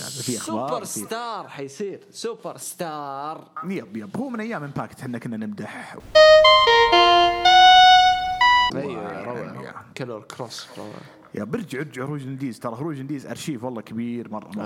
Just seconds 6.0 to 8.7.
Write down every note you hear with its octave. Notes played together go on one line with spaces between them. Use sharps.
D#5
C6
A#4
F4
F#5
B5